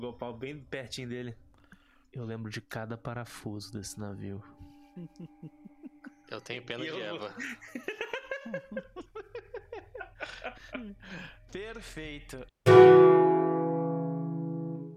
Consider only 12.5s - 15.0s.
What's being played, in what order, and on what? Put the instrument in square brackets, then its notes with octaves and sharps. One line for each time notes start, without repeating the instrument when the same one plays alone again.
[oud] C#3 E3 F#4